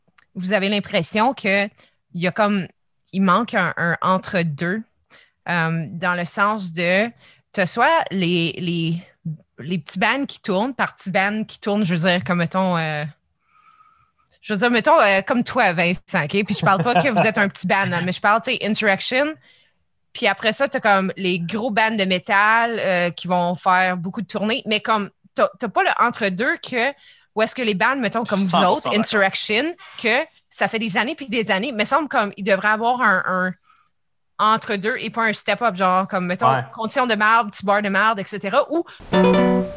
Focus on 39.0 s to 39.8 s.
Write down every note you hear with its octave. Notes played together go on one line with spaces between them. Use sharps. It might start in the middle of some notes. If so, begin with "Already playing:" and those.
F#3 D5
B4
B3 D5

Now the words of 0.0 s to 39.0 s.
vous avez l'impression qu'il y a comme. Il manque un, un entre-deux euh, dans le sens de. Tu soit les, les, les petits bands qui tournent, par petits bands qui tournent, je veux dire, comme mettons. euh, je veux dire, mettons, euh, comme toi, Vincent, OK? Puis je parle pas que vous êtes un petit band, hein, mais je parle, tu sais, Insurrection. Puis après ça, tu as comme les gros bands de métal euh, qui vont faire beaucoup de tournées, mais comme tu n'as pas le entre-deux que où est-ce que les bands, mettons, comme vous 100% autres. Insurrection, que ça fait des années puis des années, mais semble comme il devrait avoir un, un entre-deux et pas un step-up, genre comme, mettons, Ouais. conditions de marde, petit bar de marde, etc., ou